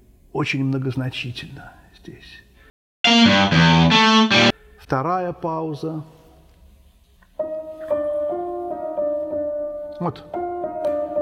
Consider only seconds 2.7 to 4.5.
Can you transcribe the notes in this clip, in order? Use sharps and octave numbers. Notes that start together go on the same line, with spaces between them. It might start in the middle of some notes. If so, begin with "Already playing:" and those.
A#3 F5
G2
E2
A3
A#2 G3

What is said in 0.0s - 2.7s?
очень многозначительна здесь.